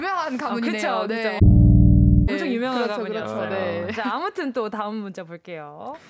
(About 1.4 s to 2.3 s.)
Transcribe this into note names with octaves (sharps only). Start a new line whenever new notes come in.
D#1 A#1 G2